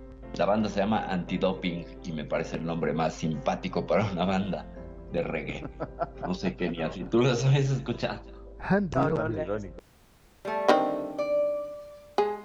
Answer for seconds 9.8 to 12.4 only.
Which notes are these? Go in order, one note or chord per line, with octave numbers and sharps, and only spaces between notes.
G3 A3
D3 D#3 C4
D5
G#3 G#4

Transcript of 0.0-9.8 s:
la banda se llama Antidoping y me parece el nombre más simpático para una banda de reggae. No sé qué ni así. ¿Tú los habías escuchado? No, no irónico.